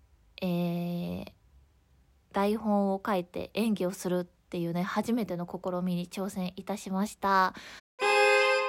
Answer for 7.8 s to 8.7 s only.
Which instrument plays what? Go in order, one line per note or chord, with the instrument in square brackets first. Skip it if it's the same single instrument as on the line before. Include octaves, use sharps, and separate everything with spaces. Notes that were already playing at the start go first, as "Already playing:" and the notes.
[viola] G#4 [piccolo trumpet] C5 [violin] A5 D#7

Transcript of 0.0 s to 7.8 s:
えー、台本を書いて演技をするっていうね、初めての試みに挑戦いたしました。